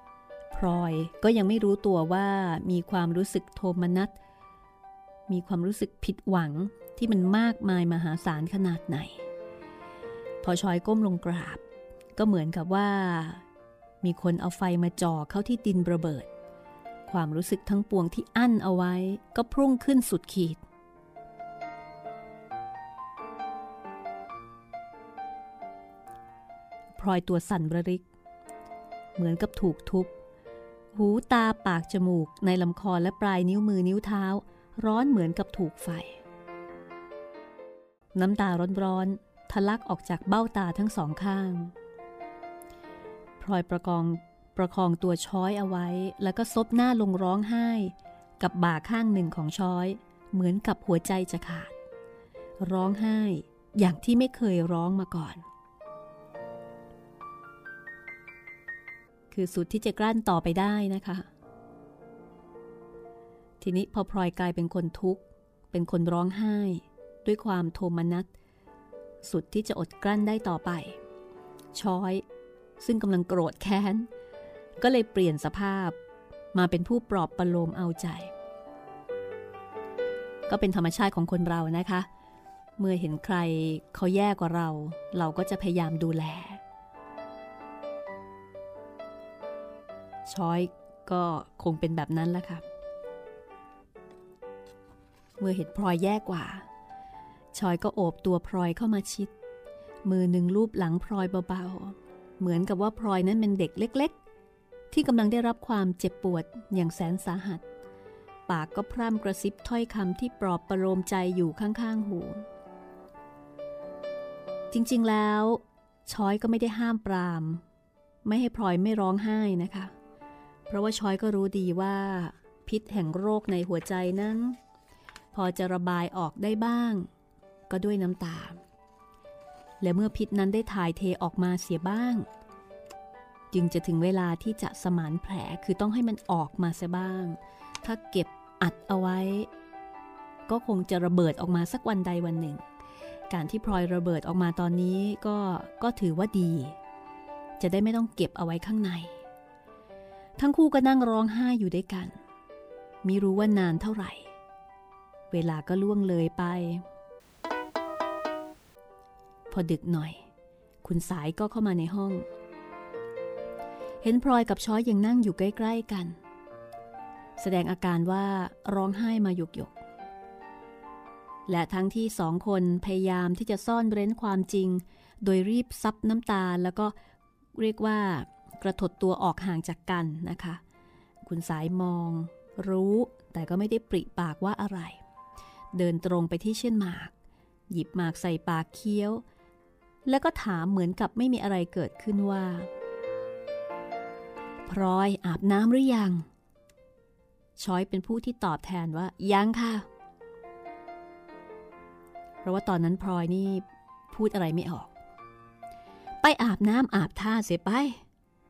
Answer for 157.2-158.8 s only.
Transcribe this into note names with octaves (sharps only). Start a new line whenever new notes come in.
E4
D#4 F#4 B4
E4 G4
D#5
E4 G4
D#4 F#4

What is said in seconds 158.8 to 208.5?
พอดึกหน่อยคุณสายก็เข้ามาในห้องเห็นพลอยกับช้อยยังนั่งอยู่ใกล้ ๆกันแสดงอาการว่าร้องไห้มาหยกหยกและทั้งที่สองคนพยายามที่จะซ่อนเร้นความจริงโดยรีบซับน้ำตาแล้วก็เรียกว่ากระถดตัวออกห่างจากกันนะคะคุณสายมองรู้แต่ก็ไม่ได้ปริปากว่าอะไรเดินตรงไปที่เช่นหมากหยิบหมากใส่ปากเคี้ยวแล้วก็ถามเหมือนกับไม่มีอะไรเกิดขึ้นว่าพลอยอาบน้ำหรือยังช้อยเป็นผู้ที่ตอบแทนว่า ยังค่ะเพราะว่าตอนนั้นพลอยนี่พูดอะไรไม่ออกไปอาบน้ำอาบท่าเสียไป